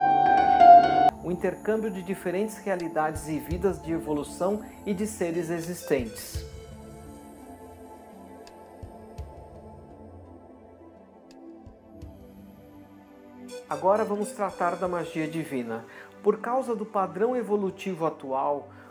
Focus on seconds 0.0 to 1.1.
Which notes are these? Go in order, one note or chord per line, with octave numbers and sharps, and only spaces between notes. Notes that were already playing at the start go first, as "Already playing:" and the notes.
Already playing: F#5 G5
G5
F#5
F5
F#5